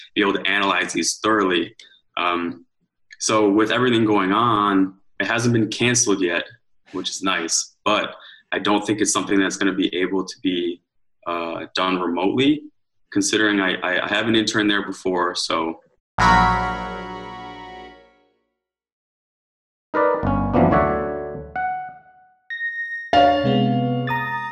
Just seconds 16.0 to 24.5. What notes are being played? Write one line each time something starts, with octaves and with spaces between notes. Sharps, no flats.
A#1 F#3 A#4 B5 C#6
D#4 A#4 B4 D5
G1 C#4
F#2 E3 F3 A#3 B3 D4
D2 D3 C#5 D5 E5 F#5
F#5
A#6
D4 C#5 F5 A6
C3 G#3 B3
A#5 D#6 A6